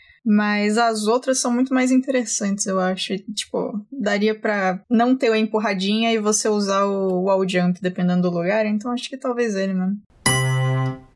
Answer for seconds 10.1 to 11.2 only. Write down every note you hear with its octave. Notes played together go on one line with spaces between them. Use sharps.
C3 B5